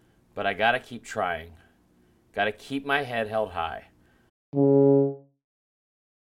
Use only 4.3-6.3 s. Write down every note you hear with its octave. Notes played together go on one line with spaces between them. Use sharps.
C#3